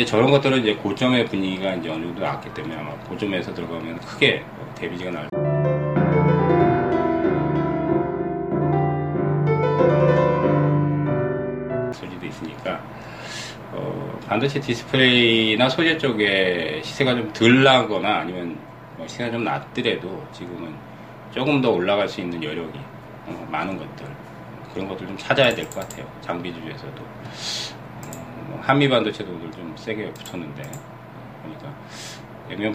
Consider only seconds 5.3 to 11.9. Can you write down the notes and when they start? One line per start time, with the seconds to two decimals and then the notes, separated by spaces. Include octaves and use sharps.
5.32 D2 D3 F3 D5
5.44 E5
5.54 D5
5.65 C5
5.96 F2 D3 F3 F4
6.12 A4
6.28 B4
6.39 G4
6.49 F4
6.60 C2 B2 F4
6.92 E4
7.24 D2 D3 F3 F4
7.55 E4
7.71 E4
7.87 C2 C3 F3 F4
8.19 F4
8.51 F2 D3 F3 E4
8.61 F4
8.73 G4
9.15 G2 D3 F3
9.47 A4
9.63 B4
9.78 D2 D3 F3 C5
9.89 D5
10.00 C5
10.08 B4
10.16 C5
10.43 G2 D3 F3 B4
11.06 C2 B2 D5
11.70 B2 E5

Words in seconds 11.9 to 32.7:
수도 있으니까 어, 반도체 디스플레이나 소재 쪽에 시세가 좀덜 나거나 아니면 뭐 시세가 좀 났더라도 지금은 조금 더 올라갈 수 있는 여력이 어, 많은 것들. 그런 것들 좀 찾아야 될것 같아요. 장비주에서도. 어, 뭐 한미 반도체도 오늘 좀 세게 붙었는데. 그러니까 액면